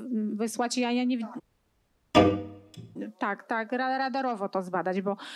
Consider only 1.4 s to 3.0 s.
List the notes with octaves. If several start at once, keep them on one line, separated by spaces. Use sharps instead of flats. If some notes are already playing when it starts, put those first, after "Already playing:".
G2 A#3 D#4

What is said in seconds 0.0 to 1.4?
wysłać. Ja, ja nie,